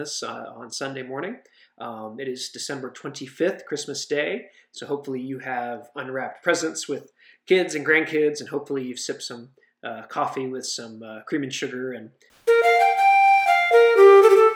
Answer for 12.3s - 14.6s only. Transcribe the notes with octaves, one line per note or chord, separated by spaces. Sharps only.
A#4
F5
G5
G5
F5
A#4
G4
A4
G4
A4